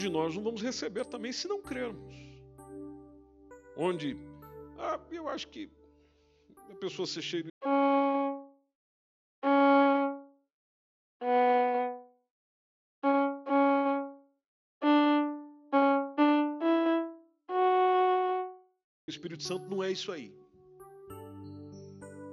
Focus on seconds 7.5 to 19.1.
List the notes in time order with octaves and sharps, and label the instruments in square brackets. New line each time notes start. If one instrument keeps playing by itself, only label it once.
[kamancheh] C#4
C#4
B3
C#4
C#4
D4
C#4
D4
E4
F#4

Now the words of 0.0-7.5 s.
de nós não vamos receber também se não crermos. Onde, ah, eu acho que a pessoa ser cheia do